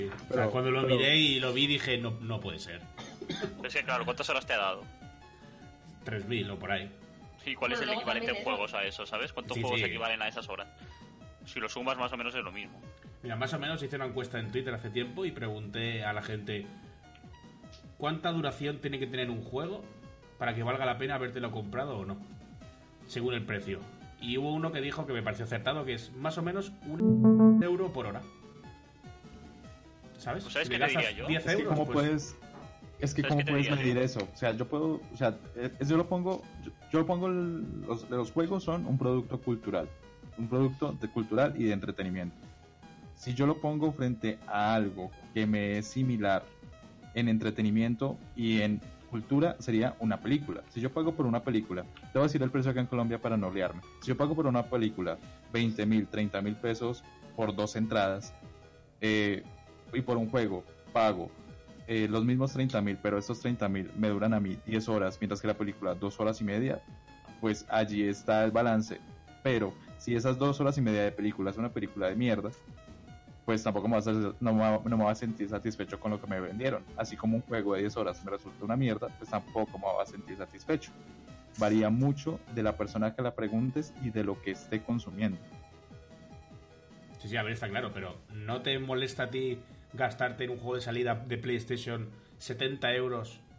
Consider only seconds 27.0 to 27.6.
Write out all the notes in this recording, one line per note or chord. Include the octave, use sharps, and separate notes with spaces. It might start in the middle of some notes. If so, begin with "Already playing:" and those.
Already playing: F#3 A3 A4
B2
A3
A3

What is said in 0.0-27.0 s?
O sea, Pero- cuando lo pero- miré y lo vi dije, no, no puede ser. Es que claro, ¿cuántas horas te ha dado? 3.000 o por ahí. ¿Y cuál es el equivalente en juegos a eso? ¿Sabes? ¿Cuántos Sí, juegos sí. equivalen a esas horas? Si lo sumas más o menos es lo mismo. Mira, más o menos hice una encuesta en Twitter hace tiempo y pregunté a la gente cuánta duración tiene que tener un juego para que valga la pena habértelo comprado o no, según el precio. Y hubo uno que dijo que me pareció acertado, que es más o menos un